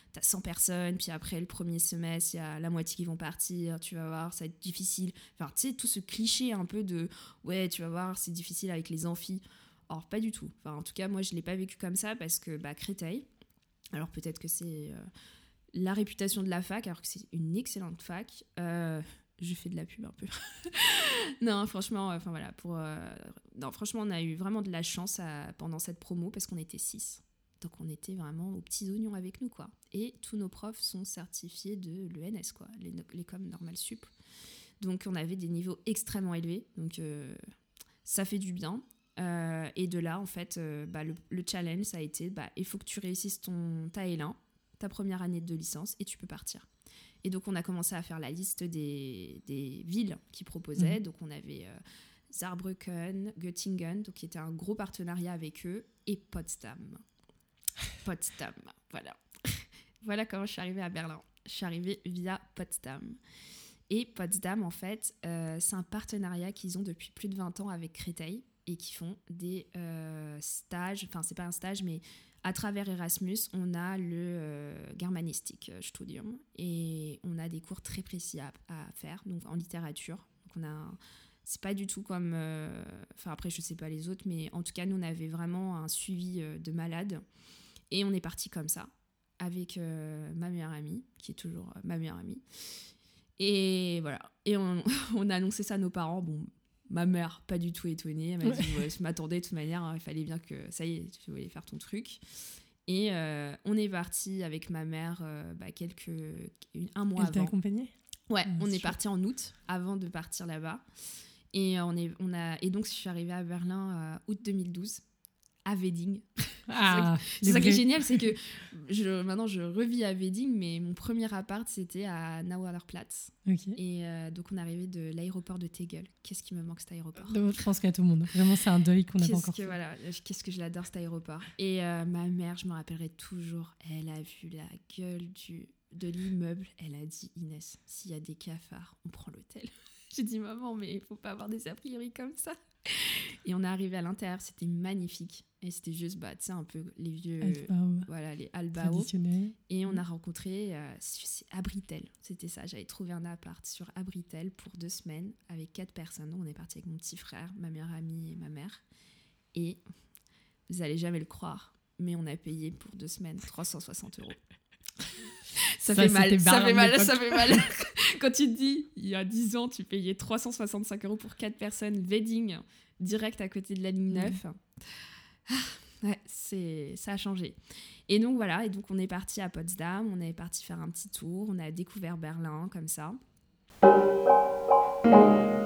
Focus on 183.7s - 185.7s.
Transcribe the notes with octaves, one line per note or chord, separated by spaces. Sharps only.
G3 A#4 C#5 G#5 C6
A#4 C#5 G#5 C6
A#4 C#5 G#5 C6
A#3
G#3 A#4 C#5 G#5 C6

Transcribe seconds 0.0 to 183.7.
t'as 100 personnes, puis après, le premier semestre, il y a la moitié qui vont partir, tu vas voir, ça va être difficile. Enfin, tu sais, tout ce cliché un peu de, ouais, tu vas voir, c'est difficile avec les amphis. Or, pas du tout. Enfin, en tout cas, moi, je l'ai pas vécu comme ça, parce que, bah, Créteil, alors peut-être que c'est... Euh, la réputation de la fac, alors que c'est une excellente fac, je fais de la pub un peu. non, franchement, euh, enfin voilà, pour, euh, non, franchement, on a eu vraiment de la chance pendant cette promo parce qu'on était six. Donc on était vraiment aux petits oignons avec nous, quoi. Et tous nos profs sont certifiés de l'ENS, quoi, l'école normale sup. Donc on avait des niveaux extrêmement élevés, donc ça fait du bien. et de là, en fait, bah, le, challenge, ça a été, bah, il faut que tu réussisses ton ta L1, ta première année de licence, et tu peux partir. Et donc, on a commencé à faire la liste des, des villes qui proposaient. Mhm. Donc, on avait euh, Saarbrücken, Göttingen, donc qui était un gros partenariat avec eux, et Potsdam. Potsdam, voilà. voilà comment je suis arrivée à Berlin. Je suis arrivée via Potsdam. Et Potsdam, en fait, euh, c'est un partenariat qu'ils ont depuis plus de 20 ans avec Créteil et qui font des euh, stages, enfin c'est pas un stage, mais à travers Erasmus, on a le euh, Germanistik euh, Studium et on a des cours très précis à, faire, donc en littérature. Donc on a, c'est pas du tout comme, euh, enfin après je sais pas les autres, mais en tout cas nous on avait vraiment un suivi de malade et on est parti comme ça avec ma meilleure amie, qui est toujours ma meilleure amie. Et voilà, et on, on a annoncé ça à nos parents. Bon, Ma mère, pas du tout étonnée. Elle m'a dit Je m'attendais de toute manière, hein, il fallait bien que ça y est, tu voulais faire ton truc. Et euh, on est parti avec ma mère euh, bah, quelques, un mois Elle avant. accompagnée? Ouais, ah, on est parti en août avant de partir là-bas. Et, on est, on a, et donc, je suis arrivée à Berlin euh, août 2012 à Wedding. Ah, c'est ça, qui est génial, c'est que je, maintenant je revis à Wedding, mais mon premier appart c'était à Nauerplatz. Et euh, donc on arrivait de l'aéroport de Tegel. Qu'est-ce qui me manque cet aéroport Je pense qu'à tout le monde. Vraiment, c'est un deuil qu'on n'a pas encore que, Voilà, qu'est-ce que je l'adore cet aéroport. Et euh, ma mère, je me rappellerai toujours, elle a vu la gueule du, de l'immeuble. Elle a dit Inès, s'il y a des cafards, on prend l'hôtel. J'ai dit maman, mais il faut pas avoir des a priori comme ça. Et on est arrivé à l'intérieur, c'était magnifique. Et c'était juste, bah, tu sais, un peu les vieux. Voilà, les Albao. Et on a rencontré euh, Abritel. C'était ça. J'avais trouvé un appart sur Abritel pour deux semaines avec quatre personnes. Donc, on est parti avec mon petit frère, ma meilleure amie et ma mère. Et vous allez jamais le croire, mais on a payé pour deux semaines 360 euros. Ça, fait mal, ça fait mal, ça fait mal. Quand tu te dis, il y a 10 ans, tu payais 365 euros pour 4 personnes, wedding, direct à côté de la ligne 9. Ah, ouais, c'est, ça a changé. Et donc voilà, et donc on est parti à Potsdam, on est parti faire un petit tour, on a découvert Berlin comme ça.